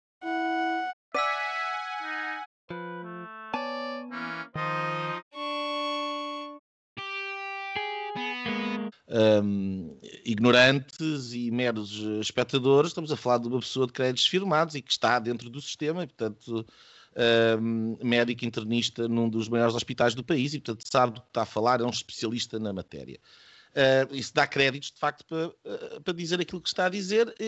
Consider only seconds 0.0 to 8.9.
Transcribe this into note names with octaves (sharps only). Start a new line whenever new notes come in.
E4 F#5
D5 E5 F#5 G#5 E6 B6 D#7
D#4
F3 B4
A3
B3 C#5 D5 G#5 A5
E3 A#3 C#4
D#3 F3 D#4 F4 C5 D#5
D4 C#6
G4
G#4
B3
G#3 A#3